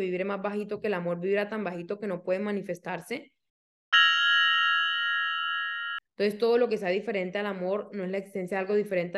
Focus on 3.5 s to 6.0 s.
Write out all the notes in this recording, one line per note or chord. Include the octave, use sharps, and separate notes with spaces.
E6 F6 G#6 A#6 F7 F#7